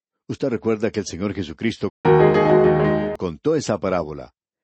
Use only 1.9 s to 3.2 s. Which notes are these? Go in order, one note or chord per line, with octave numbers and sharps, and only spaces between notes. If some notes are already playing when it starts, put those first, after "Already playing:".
D#2 F#4 A#4
G#3 D#4 G#4
D#2 D#4 G#4
D#4
G#3 F#4
D#2 D#4
G#3 D#4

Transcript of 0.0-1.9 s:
Usted recuerda que el Señor Jesucristo